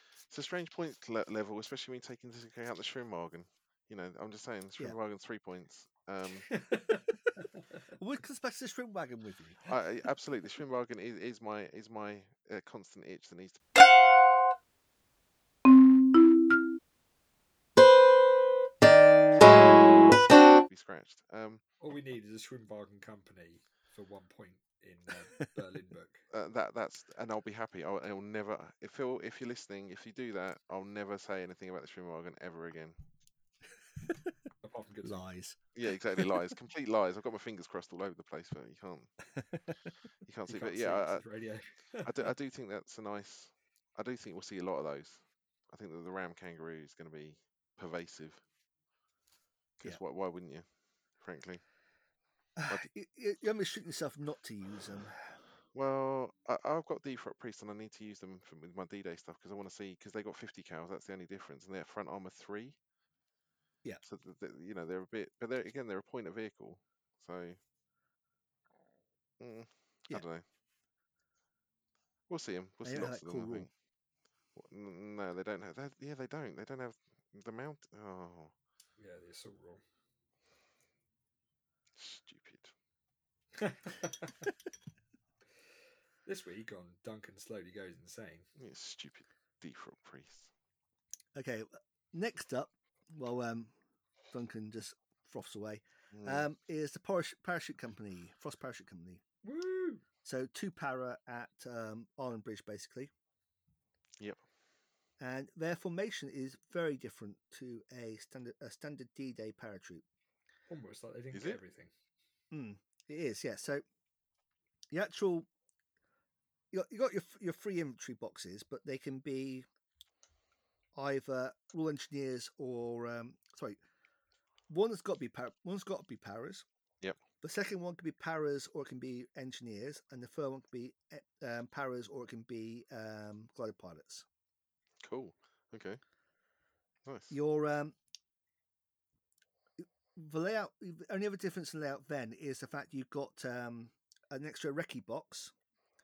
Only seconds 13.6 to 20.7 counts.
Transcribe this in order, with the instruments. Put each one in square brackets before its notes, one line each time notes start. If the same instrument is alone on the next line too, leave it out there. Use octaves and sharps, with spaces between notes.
[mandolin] C5 F5 F#5
[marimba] C4
E4
F6
[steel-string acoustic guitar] B4 C5
D#3 D5
A2 F#3 G#3 C#4 E4
B4
C4 D4 F#4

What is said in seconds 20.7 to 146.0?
be scratched. Um, All we need is a Schwimmwagen company for one point in uh, Berlin book. uh, that that's and I'll be happy. I'll, I'll never if Phil, if you're listening, if you do that, I'll never say anything about the Schwimmwagen ever again. Apart from good Lies. Yeah, exactly. Lies, complete lies. I've got my fingers crossed all over the place, but you can't, you can't see. You but can't yeah, I, see it, it's radio. I, do, I do think that's a nice. I do think we'll see a lot of those. I think that the Ram Kangaroo is going to be pervasive. Because Yeah. why, why wouldn't you? Frankly. you, you, you're only shooting yourself not to use them. Well, I, I've got Defrock Priest and I need to use them for, with my D-Day stuff because I want to see because they got 50 cals. That's the only difference, and they're front armor three. Yeah. So th th you know they're a bit, but they're again they're a point of vehicle. So. Mm, Yeah. I don't know. We'll see them. We'll They see lots of that them. cool I think. W- n- No, they don't have that. Yeah, they don't. They don't have the mount. Oh, Yeah, the assault rule. Stupid. this week on Duncan Slowly Goes Insane. Yeah, stupid Defrock Priest. Okay, next up, well, um, Duncan just froths away, Mm, um, is the Parachute, Parachute Company, Frost Parachute Company. Woo! So two para at um, Arnhem Bridge, basically. Yep. And their formation is very different to a standard a standard D-Day paratroop. Almost like they didn't Is get it? everything. Mm, it is, yeah. So the actual you got, you got your your free inventory boxes, but they can be either rule engineers or um, sorry, one has got to be par- one's got to be paras. Yep. The second one can be paras or it can be engineers, and the third one can be eh, um, paras or it can be um, glider pilots. cool. Okay. Nice. Your um, the layout. The only other difference in layout then is the fact you've got um, an extra recce box